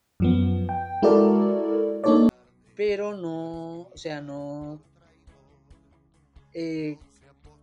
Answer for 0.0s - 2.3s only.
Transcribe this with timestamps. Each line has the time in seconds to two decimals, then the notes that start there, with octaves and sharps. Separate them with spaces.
0.20 F#2 F3 B3
0.69 G5
1.02 G#3 E4 F#4 A4 A#4 D5
2.04 A#3 D4 D#4 A4 C#5 D5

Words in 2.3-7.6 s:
pero no, o sea, no eh,